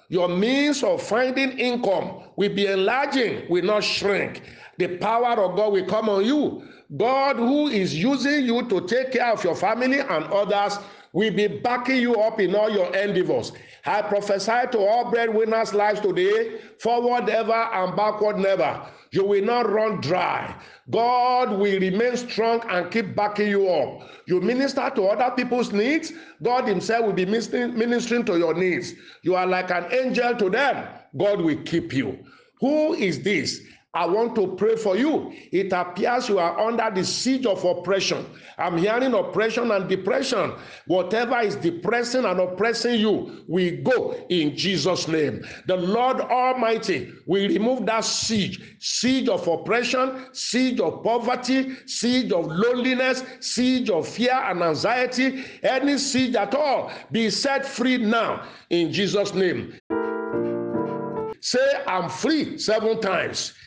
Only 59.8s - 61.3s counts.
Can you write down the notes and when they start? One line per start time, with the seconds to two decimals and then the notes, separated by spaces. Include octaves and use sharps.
59.90 A3 E4 G4 A#4
60.32 A#2 F3 A#3 D4
60.73 D3 G3 A#3 E4
61.16 A4